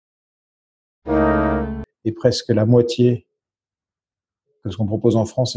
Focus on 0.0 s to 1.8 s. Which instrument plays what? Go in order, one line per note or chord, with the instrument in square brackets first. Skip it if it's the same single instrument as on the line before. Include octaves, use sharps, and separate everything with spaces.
[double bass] C#2 A3 [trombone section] A2 A#3 A#4 [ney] D#4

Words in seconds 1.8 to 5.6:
est presque la moitié de ce qu'on propose en France.